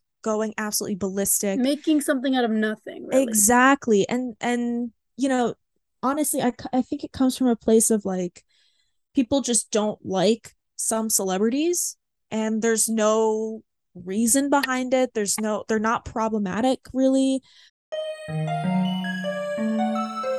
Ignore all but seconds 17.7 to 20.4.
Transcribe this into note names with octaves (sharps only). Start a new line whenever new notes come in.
D#5
D#3
F5
F#3
F#7
G#6
D5
A3
F#5
E6
C5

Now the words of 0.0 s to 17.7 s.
going absolutely ballistic. Making something out of nothing really. exactly. And and you know honestly I, I think it comes from a place of like people just don't like some celebrities and there's no reason behind it. There's no they're not problematic really